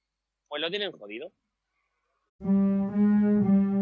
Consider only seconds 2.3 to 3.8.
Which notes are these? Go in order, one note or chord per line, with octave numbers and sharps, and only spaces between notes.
G3
G#3
G3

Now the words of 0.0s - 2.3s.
pues lo tienen jodido.